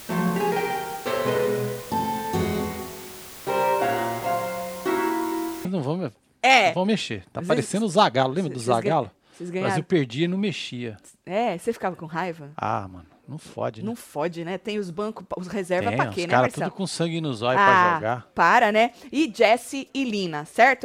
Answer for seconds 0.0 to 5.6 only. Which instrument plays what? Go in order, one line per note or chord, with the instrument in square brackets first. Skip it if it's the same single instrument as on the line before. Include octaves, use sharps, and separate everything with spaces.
[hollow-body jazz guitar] F3 F#3 A3
G4 G#4
A#4 G5
G4 A4 C5 C#5 E5
B2 G#3 B4 D#5
[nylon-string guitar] C4 A5 [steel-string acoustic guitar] A4
[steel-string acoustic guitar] E2 G#3 F#4
[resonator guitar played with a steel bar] G3 A#4 C5
A#2 F#4 C#5 F5 F#5
F#3 C5 F5
A#3 E4 F#4